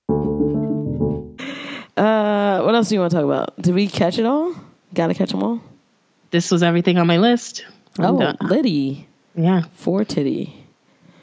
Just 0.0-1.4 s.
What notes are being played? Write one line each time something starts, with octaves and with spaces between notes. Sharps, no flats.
D2
D2
D3
A3
D3
E1
D2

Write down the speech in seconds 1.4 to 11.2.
Uh, what else do you want to talk about? Did we catch it all? Got to catch them all. This was everything on my list. Oh, done. Liddy, yeah. For titty.